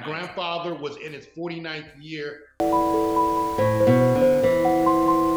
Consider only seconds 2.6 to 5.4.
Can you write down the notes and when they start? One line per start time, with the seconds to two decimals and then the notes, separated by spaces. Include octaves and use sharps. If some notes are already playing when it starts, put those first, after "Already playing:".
Already playing: E3 A4 D5 F#5
2.73 B5
2.94 A4
3.16 B5
3.37 B5
3.58 A2 C5
3.80 C5
3.87 B2
4.01 C5
4.15 D3
4.22 C5
4.43 E3 C5
4.65 F#5
4.86 C6
5.08 C6